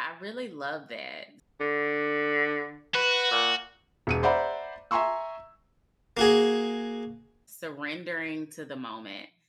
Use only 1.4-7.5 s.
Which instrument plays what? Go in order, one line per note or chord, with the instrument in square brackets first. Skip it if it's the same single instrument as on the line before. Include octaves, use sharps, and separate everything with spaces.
[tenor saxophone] D3
[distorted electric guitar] F#4 [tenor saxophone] B4
[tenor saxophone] A#2
[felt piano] E1 C#7 D#7
C5 D5 E5 F#5 A#5 B5
E5 G#5 A#5 C6 C#6 E6
[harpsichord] A#3 F#4 G#4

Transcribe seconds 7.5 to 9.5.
Surrendering to the moment